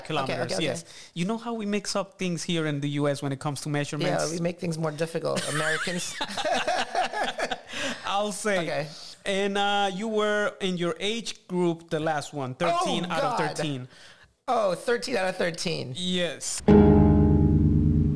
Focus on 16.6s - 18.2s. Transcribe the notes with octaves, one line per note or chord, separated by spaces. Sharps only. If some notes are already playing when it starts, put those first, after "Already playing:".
G1 D#2 G#3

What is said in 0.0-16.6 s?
Kilometers. okay, okay. Yes. You know how we mix up things here in the U.S. when it comes to measurements? Yeah, we make things more difficult. Americans. I'll say. And uh, you were in your age group, the last one, 13 Oh, out of 13. oh, 13 out of 13. Yes.